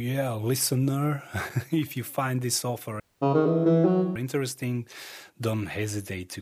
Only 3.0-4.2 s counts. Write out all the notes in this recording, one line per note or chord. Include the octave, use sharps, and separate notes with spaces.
C#3
D#3
E3
E3
F#3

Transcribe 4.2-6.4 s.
interesting, don't hesitate to